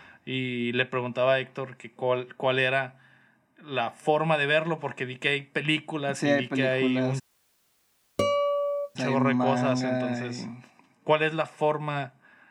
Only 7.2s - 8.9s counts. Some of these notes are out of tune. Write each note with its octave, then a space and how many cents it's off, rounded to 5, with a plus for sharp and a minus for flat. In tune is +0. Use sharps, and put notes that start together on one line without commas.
D5 -40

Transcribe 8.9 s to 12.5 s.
chorro de cosas, entonces, ¿cuál es la forma?